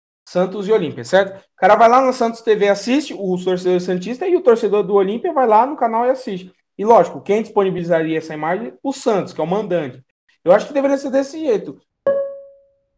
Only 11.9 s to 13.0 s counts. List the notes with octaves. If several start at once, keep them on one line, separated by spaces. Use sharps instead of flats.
C#5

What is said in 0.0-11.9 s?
Santos e Olímpia, certo? O cara vai lá no Santos TV assiste, o torcedor santista e o torcedor do Olímpia vai lá no canal e assiste. E lógico, quem disponibilizaria essa imagem? O Santos, que é o mandante. Eu acho que deveria ser desse jeito.